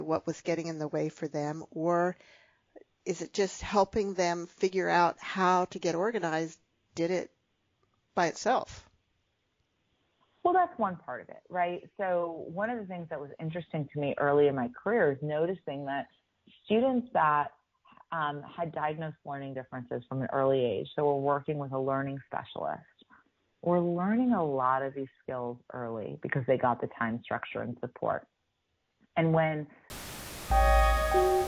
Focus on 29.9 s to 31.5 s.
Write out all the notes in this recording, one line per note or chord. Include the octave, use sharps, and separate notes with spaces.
A1 C#5 D#5 G5
F#4 G5